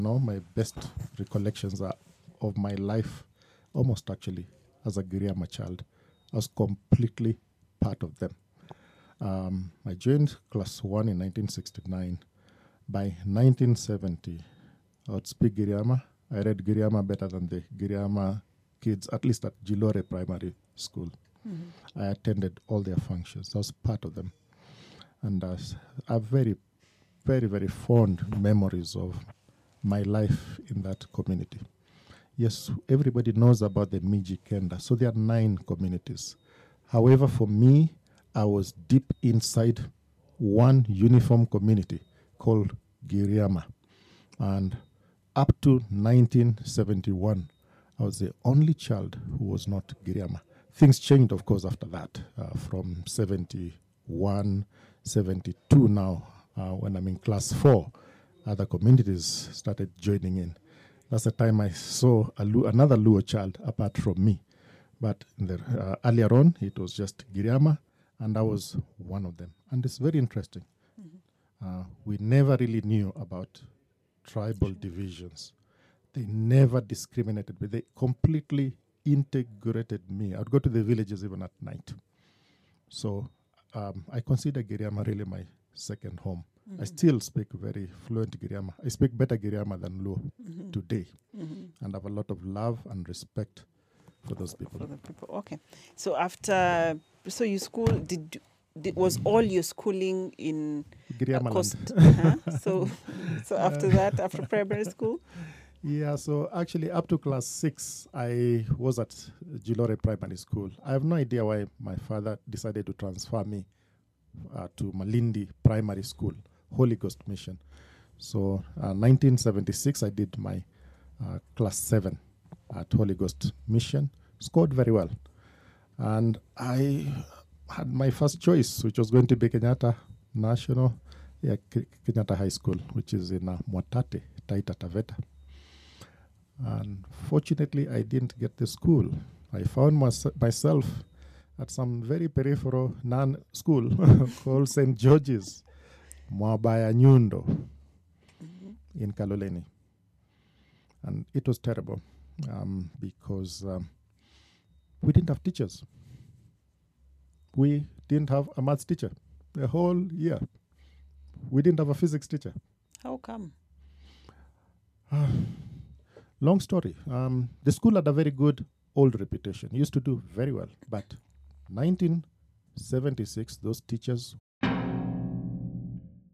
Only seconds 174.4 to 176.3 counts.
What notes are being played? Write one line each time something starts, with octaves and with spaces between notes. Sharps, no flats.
E1 A#1 F#3 C4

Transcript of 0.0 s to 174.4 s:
know, my best recollections are of my life, almost actually as a Giriama child. I was completely part of them. Um, I joined class one in 1969. By 1970, I would speak Giriama. I read Giriama better than the Giriama kids, at least at Jilore Primary School. I attended all their functions. I was part of them. And uh, I have very, very, very fond memories of my life in that community. Yes, everybody knows about the Miji Kenda. So there are nine communities. However, for me, I was deep inside one uniform community called Giriama. And up to 1971, I was the only child who was not Giriama. Things changed, of course, after that, uh, from 71, 72 now, uh, when I'm in class four, other communities started joining in. That's the time I saw Lu- another Luo child apart from me. But in the, uh, earlier on, it was just Giriama, and I was one of them. And it's very interesting. Uh, we never really knew about tribal divisions. They never discriminated, but they completely integrated me. I'd go to the villages even at night. So um, I consider Giriama really my second home. I still speak very fluent Giriama. I speak better Giriama than Luo today, and have a lot of love and respect for those people. for the people. Okay. So after, so you school did, did was all your schooling in land. Coast? uh-huh. So, so after that, after primary school, Yeah, so actually, up to class six, I was at Jilore Primary School. I have no idea why my father decided to transfer me uh, to Malindi Primary School, Holy Ghost Mission. So, uh, 1976, I did my uh, class seven at Holy Ghost Mission, scored very well. And I had my first choice, which was going to be Kenyatta National, yeah, Kenyatta High School, which is in uh, Mwatate, Taita Taveta. Unfortunately, I didn't get the school. I found mys- myself at some very peripheral non school called St. George's, Mwabaya Nyundo, in Kaloleni. And it was terrible um, because um, we didn't have teachers. We didn't have a maths teacher the whole year. We didn't have a physics teacher. how come? Long story. Um, the school had a very good old reputation. Used to do very well, but 1976, those teachers